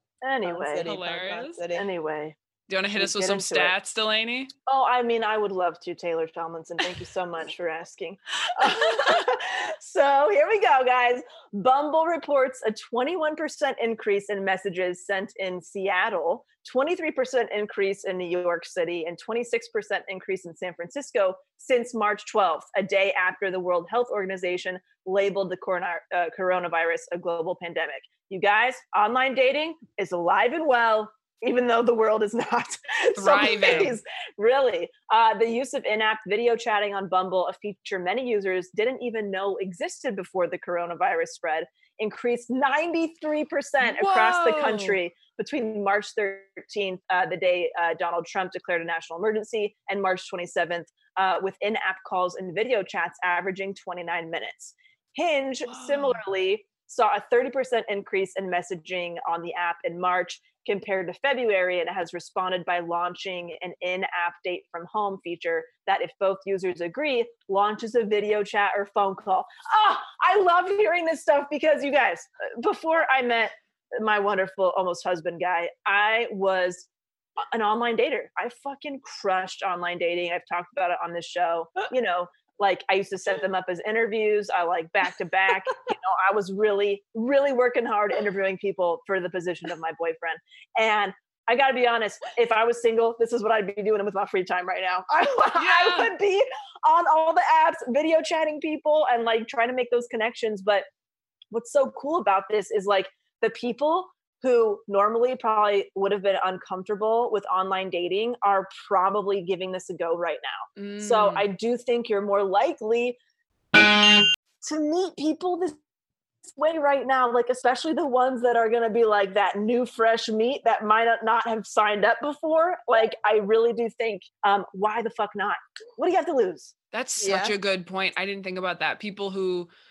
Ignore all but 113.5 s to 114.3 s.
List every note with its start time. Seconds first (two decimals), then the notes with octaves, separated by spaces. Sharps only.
113.74 G#3 F#6 D7
114.03 F7 G7